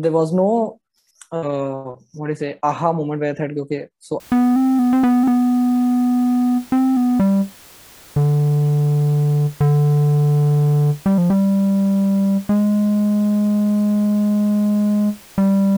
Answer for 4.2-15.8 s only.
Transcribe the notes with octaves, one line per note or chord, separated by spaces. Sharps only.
B3
C4
B3
C4
B3
C4
B3
C4
B3
G3
D3
D3
G3
F3
G3
G#3
G3